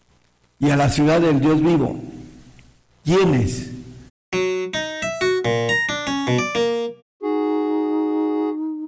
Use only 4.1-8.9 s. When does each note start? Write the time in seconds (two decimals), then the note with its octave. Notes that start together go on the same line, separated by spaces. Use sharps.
4.33 F#3
4.74 D#4
5.02 E5
5.21 F#4
5.45 A#2
5.69 A#5
5.89 D4
6.07 C#4
6.27 B2
6.39 D5
6.55 A#3
7.23 D#4 F#4 G#4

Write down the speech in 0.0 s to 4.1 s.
y a la ciudad del Dios vivo. ¿Quiénes?